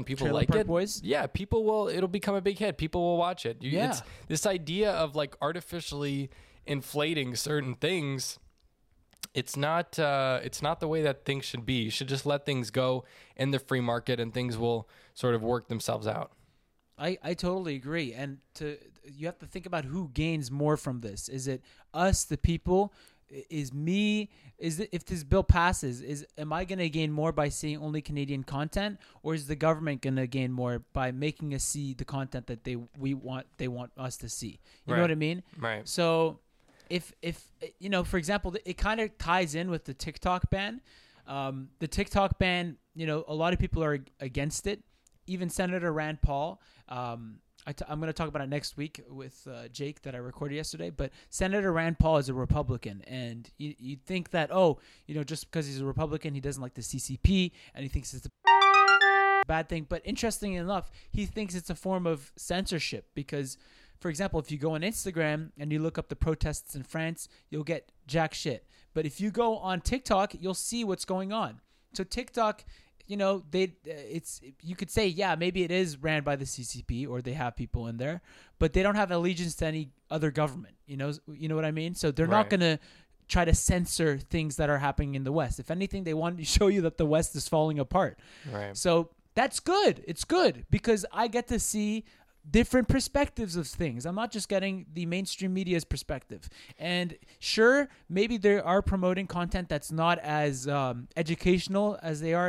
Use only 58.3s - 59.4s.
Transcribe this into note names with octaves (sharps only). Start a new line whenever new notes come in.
G4 A#5
D6
D#6
F6
G4 A6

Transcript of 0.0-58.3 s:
and people Trailer like Park it, Boys? yeah, people will. It'll become a big hit. People will watch it. You, Yeah. it's this idea of like artificially inflating certain things. It's not. Uh, it's not the way that things should be. You should just let things go in the free market, and things will sort of work themselves out. I, I totally agree. And to you have to think about who gains more from this. Is it us, the people? Is me? Is it, if this bill passes? Is am I going to gain more by seeing only Canadian content, or is the government going to gain more by making us see the content that they we want they want us to see? You know what I mean? Right. So, if if you know, for example, it kind of ties in with the TikTok ban. Um, the TikTok ban, you know, a lot of people are against it. Even Senator Rand Paul. Um, I t- I'm going to talk about it next week with uh, Jake that I recorded yesterday. But Senator Rand Paul is a Republican, and you you think that oh, you know, just because he's a Republican, he doesn't like the CCP, and he thinks it's a